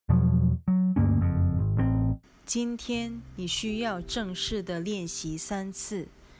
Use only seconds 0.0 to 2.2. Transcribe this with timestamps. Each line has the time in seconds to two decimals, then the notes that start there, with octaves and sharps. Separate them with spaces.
0.09 E2 B2 F3 F#3
0.68 F#3
0.96 D2 G2 A#3 C#4
1.20 F#1 F2
1.59 G#1
1.77 A1 B2 C4